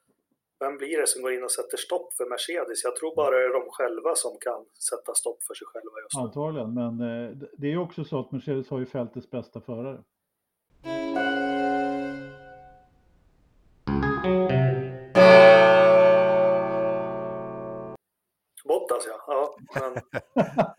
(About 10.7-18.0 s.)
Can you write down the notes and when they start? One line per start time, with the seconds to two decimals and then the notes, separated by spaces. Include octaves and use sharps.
10.85 C#3 E4
11.16 C5 F#5
13.87 C#2
14.03 G#4
14.24 F#3
14.49 C3
15.15 A2 C3 F#3